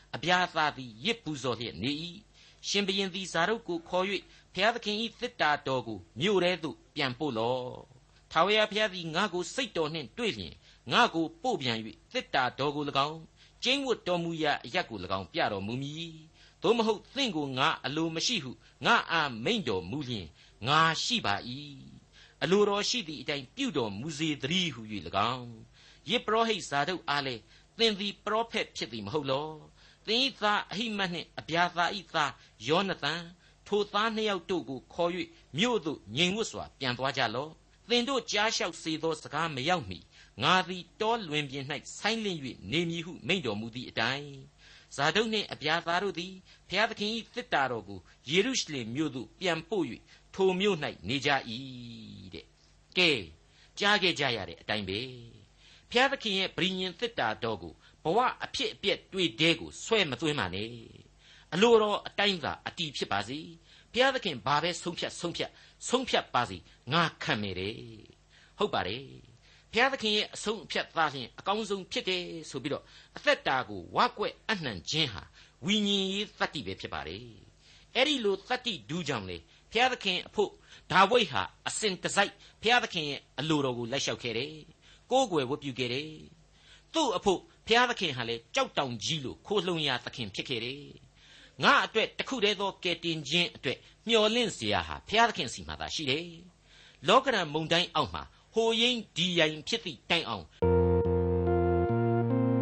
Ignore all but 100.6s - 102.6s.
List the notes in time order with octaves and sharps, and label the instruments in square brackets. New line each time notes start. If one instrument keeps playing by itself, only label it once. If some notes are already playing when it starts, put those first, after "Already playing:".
[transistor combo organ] F2 [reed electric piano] A#4
[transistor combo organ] F2
F4
A#2
C4